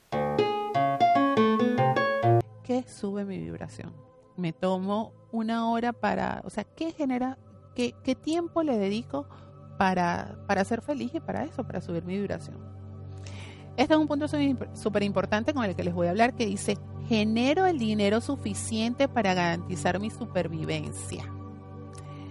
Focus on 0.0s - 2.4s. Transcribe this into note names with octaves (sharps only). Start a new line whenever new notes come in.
D2
G#4
C#3
F5
C#4
A3
B3
C3
C#5
A#2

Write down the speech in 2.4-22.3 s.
que sube mi vibración. Me tomo una hora para, o sea, ¿qué genera, qué, qué tiempo le dedico para, para ser feliz y para eso, para subir mi vibración? Este es un punto súper importante con el que les voy a hablar que dice, genero el dinero suficiente para garantizar mi supervivencia.